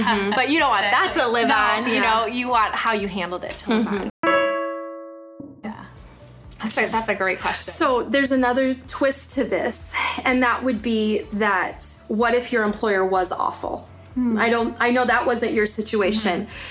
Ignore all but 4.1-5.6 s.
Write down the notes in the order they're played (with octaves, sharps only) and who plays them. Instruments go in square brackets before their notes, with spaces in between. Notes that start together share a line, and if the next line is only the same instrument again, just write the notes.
[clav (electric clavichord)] E4 C#5